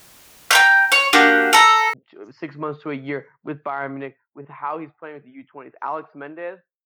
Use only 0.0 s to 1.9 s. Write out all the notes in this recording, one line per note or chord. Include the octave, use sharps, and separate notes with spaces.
G5 A#5 G6
C#5
A#3 D4 F#4 G4
A4 A#5